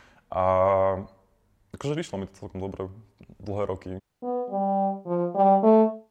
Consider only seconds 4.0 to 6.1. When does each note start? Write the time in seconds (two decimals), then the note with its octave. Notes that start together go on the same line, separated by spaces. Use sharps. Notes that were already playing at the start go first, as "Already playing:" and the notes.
4.23 B3
4.50 G3
5.07 F3
5.35 G3
5.63 A3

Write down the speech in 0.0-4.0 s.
A akože vyšlo mi to celkom dobre dlhé roky.